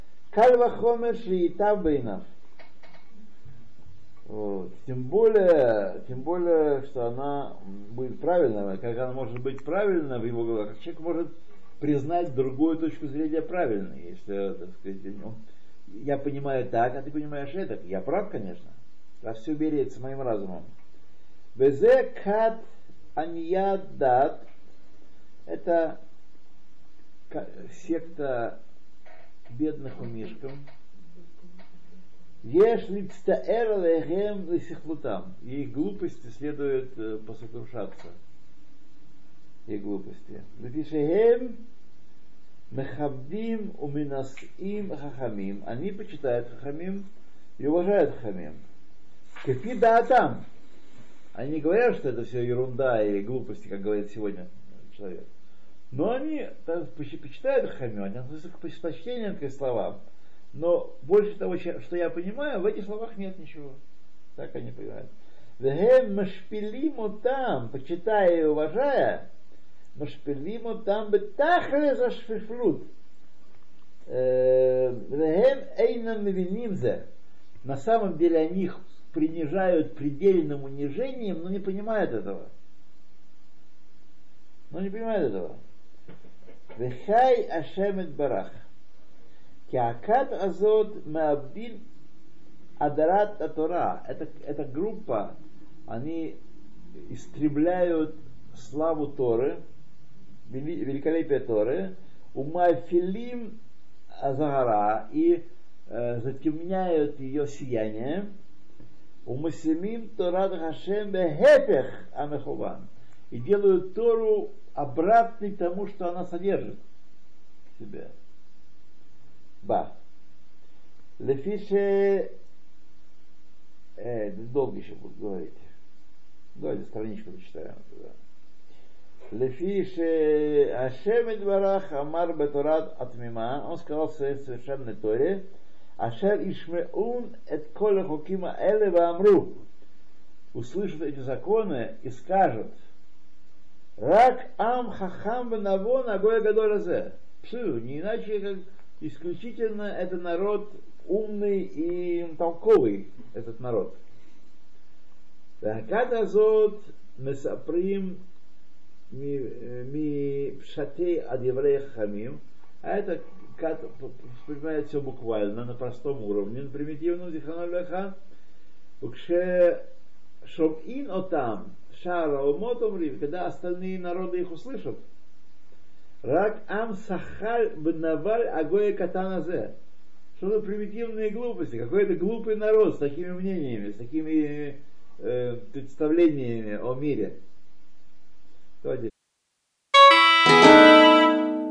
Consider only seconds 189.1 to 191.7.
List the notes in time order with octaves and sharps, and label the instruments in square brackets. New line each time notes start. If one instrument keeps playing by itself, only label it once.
[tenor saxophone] C#5
E4
[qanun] B3 G#4
A3 D4 D#4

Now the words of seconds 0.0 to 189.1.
קל וחומר שייטב בעיניו. Вот. Тем более, тем более, что она будет правильная, как она может быть правильна в его глазах, как человек может признать другую точку зрения правильной, если, так сказать, ну, я понимаю так, а ты понимаешь это. Я прав, конечно, раз все берется моим разумом. Везе кат аньядат это секта бедных умишкам. Еш лицтаэр лехем лисихлутам. Их глупости следует э, посокрушаться. И глупости. Лефишехем мехабдим уминасим хахамим. Они почитают хахамим и уважают хахамим. Кефи даатам. Они говорят, что это все ерунда и глупости, как говорит сегодня человек. Но они так, почитают хахамим, они относятся к почтению к словам. Но больше того, что я понимаю, в этих словах нет ничего. Так они понимают. Вегем машпилиму там, почитая и уважая, там бы тахле за шфифлут. Вегем эйнам мивинимзе. На самом деле они их принижают предельным унижением, но не понимают этого. Но не понимают этого. Вехай Ашемет Барах. Киакат Азот Маабдин Адарат Тора. Это, эта группа, они истребляют славу Торы, великолепие Торы, умафилим Азагара и э, затемняют ее сияние, умасимим Торат Хашем Бехепех Амехован и делают Тору обратной тому, что она содержит в себе. Ба. Лефише э, долго еще буду говорить. Давайте страничку прочитаем. Лефи Ашем Идварах Амар Бетурат Атмима, он сказал в своей совершенной Торе, Ашер Ишмеун Эт Коле Хукима Эле Амру, услышат эти законы и скажут, Рак Ам Хахам Бенавон Агоя Гадоразе, Псу, не иначе, как исключительно это народ умный и толковый, этот народ. Ракат Азот Месаприм ми пшатей от еврея хамим, а это как понимает все буквально на простом уровне, на примитивном диханалеха, укше шомин отам шара рив, когда остальные народы их услышат, рак ам сахаль бнаваль агоя катаназе. Что за примитивные глупости? Какой-то глупый народ с такими мнениями, с такими э, представлениями о мире. Давайте